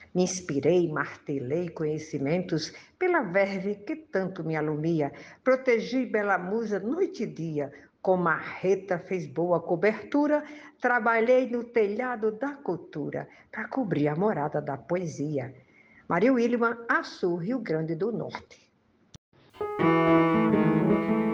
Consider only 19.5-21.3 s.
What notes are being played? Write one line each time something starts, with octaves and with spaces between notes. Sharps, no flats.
G#4
E3 F#4
E4
E4
D#4
A3
D#3 G#3
E3
F#3
E3 G#3
A3